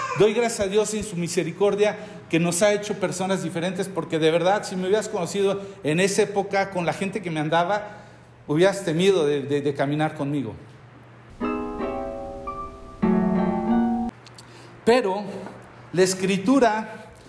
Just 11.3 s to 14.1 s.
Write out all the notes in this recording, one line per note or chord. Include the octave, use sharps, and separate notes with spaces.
B3 D#4 G#4 C5 E6
C4 E4 G4 C#5 E5 G5
D6
F#2 E3 F#3 G#3 A3 E4
F2 G5
A#3 F#5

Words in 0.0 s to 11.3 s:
Doy gracias a Dios en su misericordia que nos ha hecho personas diferentes, porque de verdad, si me hubieras conocido en esa época con la gente que me andaba, hubieras temido de, de caminar conmigo.